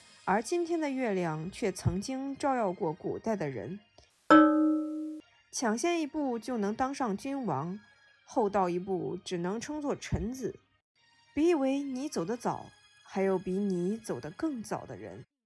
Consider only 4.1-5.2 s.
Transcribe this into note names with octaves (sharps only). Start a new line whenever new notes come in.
D#4 C#5 D5 D#6 E6